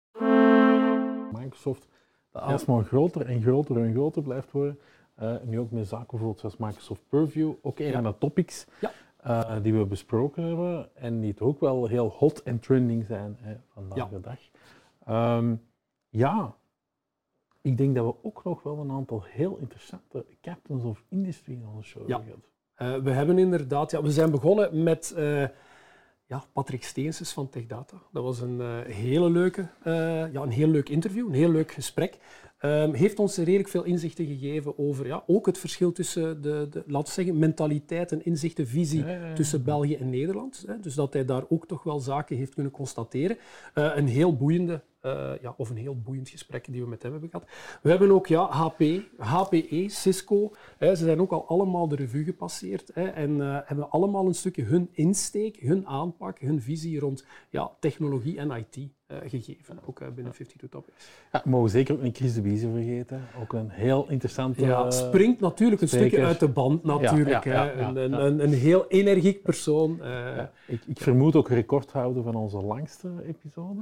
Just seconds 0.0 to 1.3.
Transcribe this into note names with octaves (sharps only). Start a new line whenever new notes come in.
A3 C4